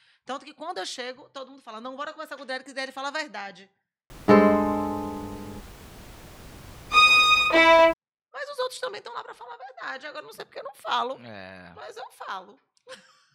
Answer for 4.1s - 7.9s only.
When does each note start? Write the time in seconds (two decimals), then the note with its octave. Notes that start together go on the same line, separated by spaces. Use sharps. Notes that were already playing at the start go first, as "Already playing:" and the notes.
4.28 G2 G#3 A4 C5
6.93 D#6
7.53 E4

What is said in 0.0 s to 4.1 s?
Tanto que quando eu chego, todo mundo fala, não, bora conversar com o Derek, que ele fala a verdade.